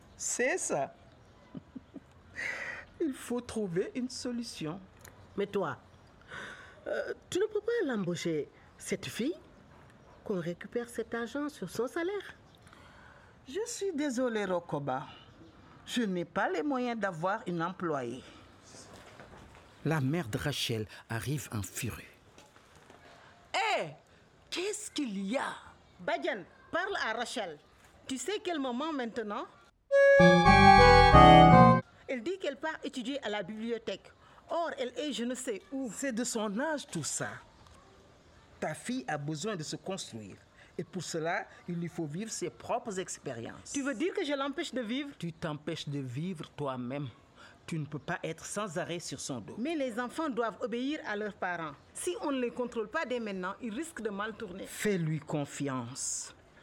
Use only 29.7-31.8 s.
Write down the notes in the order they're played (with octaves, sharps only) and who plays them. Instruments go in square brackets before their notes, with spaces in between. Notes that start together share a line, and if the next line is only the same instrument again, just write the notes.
[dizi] C#5
[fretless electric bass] F3 [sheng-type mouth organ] G#5 D6
[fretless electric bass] G1 G3 [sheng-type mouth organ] G4 G#5 C#6 [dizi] G5
[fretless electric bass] E1 [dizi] B4
[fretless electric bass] C2 C3 E3 [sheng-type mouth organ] D4 G#4 D#5 [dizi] F#5
[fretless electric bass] B2 F3 A#3 [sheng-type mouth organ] C5